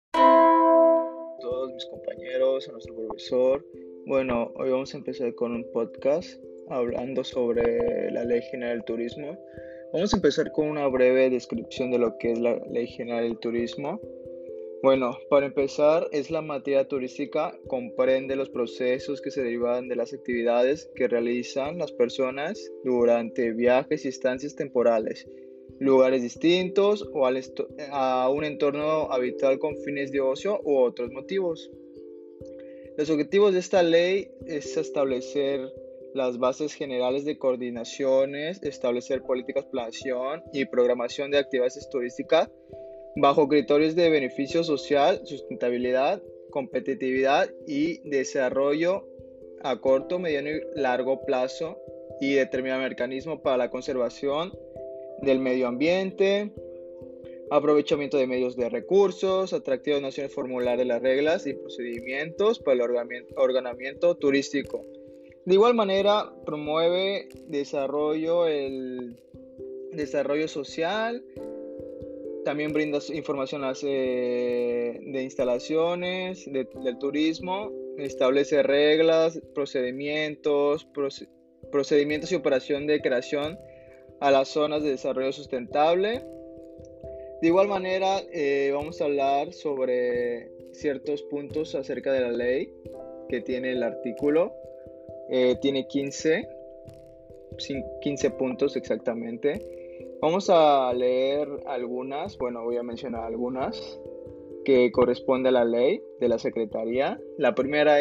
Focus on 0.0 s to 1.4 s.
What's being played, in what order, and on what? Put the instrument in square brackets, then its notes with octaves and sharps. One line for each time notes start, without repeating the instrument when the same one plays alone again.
[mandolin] C4 E4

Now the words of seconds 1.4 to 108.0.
todos mis compañeros, a nuestro profesor. Bueno, hoy vamos a empezar con un podcast hablando sobre la Ley General del Turismo. Vamos a empezar con una breve descripción de lo que es la Ley General del Turismo. Bueno, para empezar, es la materia turística, comprende los procesos que se derivan de las actividades que realizan las personas durante viajes y estancias temporales, lugares distintos o a un entorno habitual con fines de ocio u otros motivos. Los objetivos de esta ley es establecer las bases generales de coordinaciones, establecer políticas de planeación y programación de actividades turísticas bajo criterios de beneficio social, sustentabilidad, competitividad y desarrollo a corto, mediano y largo plazo y determinar mecanismos para la conservación del medio ambiente, aprovechamiento de medios de recursos, atractivas naciones formular de las reglas y procedimientos para el ordenamiento turístico. De igual manera, promueve desarrollo, el desarrollo social, también brinda información de instalaciones, del turismo, establece reglas, procedimientos, procedimientos y operación de creación a las zonas de desarrollo sustentable. De igual manera, eh, vamos a hablar sobre ciertos puntos acerca de la ley que tiene el artículo. Eh, tiene 15, 15 puntos exactamente. Vamos a leer algunas, bueno, voy a mencionar algunas que corresponde a la ley de la Secretaría. La primera